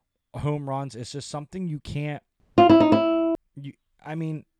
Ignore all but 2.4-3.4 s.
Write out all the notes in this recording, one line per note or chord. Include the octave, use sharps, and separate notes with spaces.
F4
E4
D#4
E4